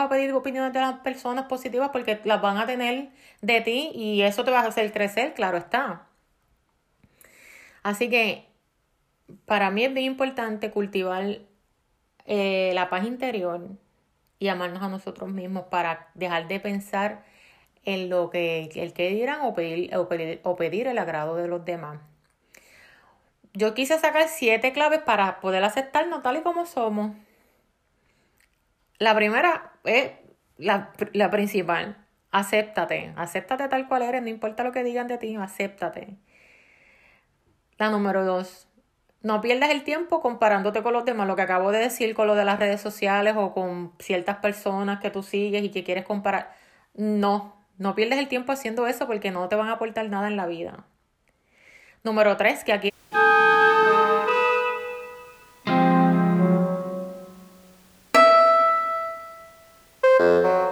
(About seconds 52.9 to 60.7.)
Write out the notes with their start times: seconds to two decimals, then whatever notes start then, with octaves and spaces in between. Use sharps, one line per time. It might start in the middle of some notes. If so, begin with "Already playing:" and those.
53.14 A4 G#5 D#6 G6
53.85 G#3
54.27 B4 E7
55.67 F3 G#3 C4
56.37 F#3
58.14 E5
60.03 C5
60.19 F2
60.44 F#3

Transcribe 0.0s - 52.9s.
a pedir opiniones de las personas positivas porque las van a tener de ti y eso te va a hacer crecer, claro está. Así que para mí es bien importante cultivar eh, la paz interior y amarnos a nosotros mismos para dejar de pensar en lo que el que dirán o pedir, o pedir, o pedir el agrado de los demás. Yo quise sacar siete claves para poder aceptarnos tal y como somos. La primera es la, la principal. Acéptate. Acéptate tal cual eres. No importa lo que digan de ti, acéptate. La número dos, no pierdas el tiempo comparándote con los demás, lo que acabo de decir con lo de las redes sociales o con ciertas personas que tú sigues y que quieres comparar. No, no pierdes el tiempo haciendo eso porque no te van a aportar nada en la vida. Número tres, que aquí